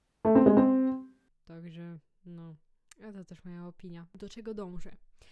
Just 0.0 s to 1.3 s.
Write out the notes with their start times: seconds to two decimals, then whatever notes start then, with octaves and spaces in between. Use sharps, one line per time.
0.25 A3
0.35 C4
0.46 G#3
0.57 C4